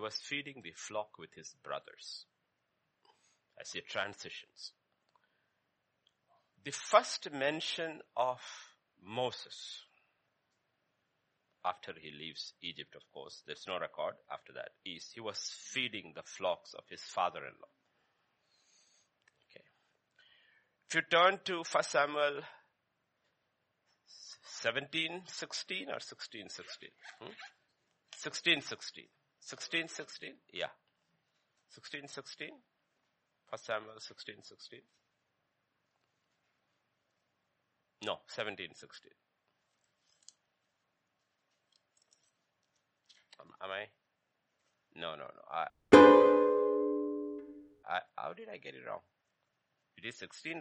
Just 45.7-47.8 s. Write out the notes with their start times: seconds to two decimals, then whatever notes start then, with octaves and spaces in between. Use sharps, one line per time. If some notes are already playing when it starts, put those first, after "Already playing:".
45.93 D4 G#4 B4 C5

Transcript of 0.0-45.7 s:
was feeding the flock with his brothers as he transitions the first mention of Moses after he leaves Egypt, of course. There's no record after that. Is he was feeding the flocks of his father-in-law. Okay. If you turn to 1 Samuel 17, 16 or 16, 16? Hmm? 16, 16. 16, 16? Yeah. 16, 16? 1 Samuel 16, 16. No, 17, 16. Am, am I? No, no, no. I,